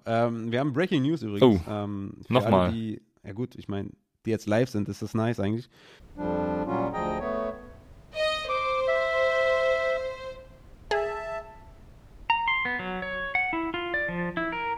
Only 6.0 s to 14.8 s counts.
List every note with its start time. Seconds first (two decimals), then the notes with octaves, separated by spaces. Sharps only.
6.17 F2 F3 G3 D4
6.66 A#2 F#3 G3 C#4 F4
6.93 D2 F3 G#4 D#5 G5 A#5
7.19 A3 B3 C#5
8.16 D#5
8.49 C5 D6
8.88 E5
10.91 G#4 E5 A5
12.30 A#5
12.48 C6
12.65 B3
12.79 F#3
13.02 C#5
13.35 F#5
13.53 E4
13.74 F4
13.94 D5
14.09 F3
14.37 E4
14.52 A#4